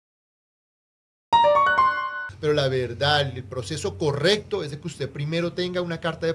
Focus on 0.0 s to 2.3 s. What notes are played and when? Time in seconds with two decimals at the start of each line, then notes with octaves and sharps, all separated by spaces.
1.33 A#5
1.44 D5
1.55 C#6
1.66 F#6
1.78 C6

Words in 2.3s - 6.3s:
pero la verdad, el proceso correcto es de que usted primero tenga una carta de